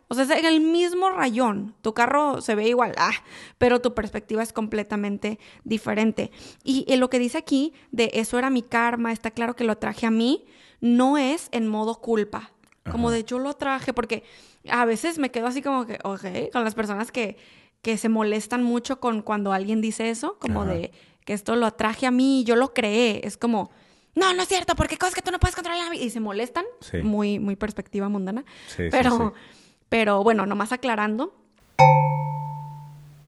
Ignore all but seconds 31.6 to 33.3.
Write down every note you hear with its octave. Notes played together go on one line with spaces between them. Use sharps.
D3 C5 G5 A5 A#5 C#7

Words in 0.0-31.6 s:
O sea, es el mismo rayón. Tu carro se ve igual, ah, pero tu perspectiva es completamente diferente. Y, eh, lo que dice aquí de eso era mi karma, está claro que lo traje a mí, no es en modo culpa. Como Ajá. de yo lo traje, porque a veces me quedo así como que, ok, con las personas que, que se molestan mucho con cuando alguien dice eso, como Ajá. de que esto lo traje a mí, yo lo creé. Es como, no, no es cierto, porque cosas que tú no puedes controlar. Y se molestan. Sí. Muy, muy perspectiva mundana. Sí, sí, pero, sí. pero bueno, nomás aclarando